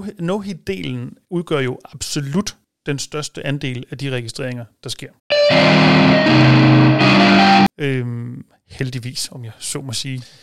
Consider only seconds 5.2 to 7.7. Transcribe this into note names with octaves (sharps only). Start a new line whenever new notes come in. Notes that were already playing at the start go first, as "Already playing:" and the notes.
D5
D#3 G3 C4 F4 D#5
C3 D#3 A#3 D#4
G3 D4 F4 D#5
F5
G5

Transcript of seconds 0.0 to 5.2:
no-hit-delen udgør jo absolut den største andel af de registreringer, der sker.